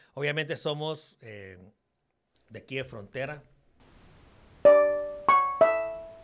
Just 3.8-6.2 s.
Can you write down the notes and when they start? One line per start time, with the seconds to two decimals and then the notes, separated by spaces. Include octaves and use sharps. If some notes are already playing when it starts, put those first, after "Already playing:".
4.65 D5
5.29 C#6
5.61 E5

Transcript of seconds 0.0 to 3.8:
Obviamente somos eh, de aquí de frontera.